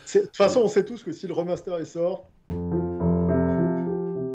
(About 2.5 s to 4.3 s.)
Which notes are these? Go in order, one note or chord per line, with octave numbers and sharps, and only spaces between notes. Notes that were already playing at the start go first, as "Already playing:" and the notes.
Already playing: F2
F3
F1
C3
F3
G4
C3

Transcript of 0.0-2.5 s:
De toute façon, on sait tous que si le remaster est sort,